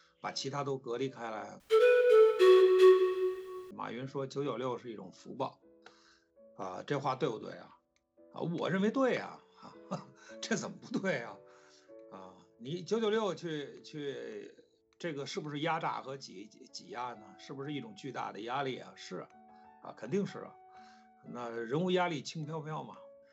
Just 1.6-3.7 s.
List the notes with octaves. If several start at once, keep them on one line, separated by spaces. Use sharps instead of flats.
A4
B4
A4
F#4
F#4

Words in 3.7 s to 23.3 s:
马云说九九六是一种福报，啊，这话对不对啊？啊，我认为对呀，啊，这怎么不对啊？啊，你九九六去去。这个是不是压榨和挤挤挤压呢？是不是一种巨大的压力啊？是，啊，肯定是啊。那人无压力轻飘飘嘛，